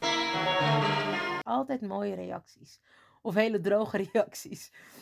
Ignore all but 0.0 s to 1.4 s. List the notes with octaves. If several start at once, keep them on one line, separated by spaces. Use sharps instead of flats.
A#3 E4
D#2 F#3
C#5
D3 A3
G3
F4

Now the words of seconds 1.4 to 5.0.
Altijd mooie reacties. Of hele droge reacties.